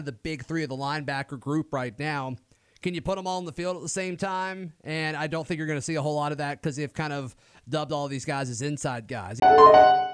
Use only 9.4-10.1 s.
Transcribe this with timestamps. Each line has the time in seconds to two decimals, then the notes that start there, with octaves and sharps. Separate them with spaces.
9.42 F#5
9.50 A4
9.58 C6
9.66 D#5
9.74 F#5